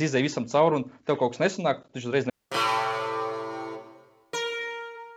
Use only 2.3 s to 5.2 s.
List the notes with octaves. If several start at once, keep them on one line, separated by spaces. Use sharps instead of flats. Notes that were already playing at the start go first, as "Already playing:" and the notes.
A2 C3
A#4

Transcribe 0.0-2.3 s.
izdeji visam cauri un tev kaut kas nesanāk, tu uzreiz